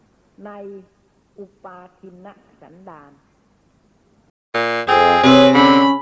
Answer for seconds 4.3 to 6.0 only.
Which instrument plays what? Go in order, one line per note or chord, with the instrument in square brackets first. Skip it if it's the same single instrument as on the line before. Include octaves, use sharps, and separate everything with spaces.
[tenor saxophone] A#2
[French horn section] F2 [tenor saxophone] C4 [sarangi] G#4
[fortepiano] C3 C4 [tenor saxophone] B4 [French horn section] C#5
[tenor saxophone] D3 [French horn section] C#4 [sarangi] B5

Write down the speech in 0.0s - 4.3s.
ในอุปาทินสันดาน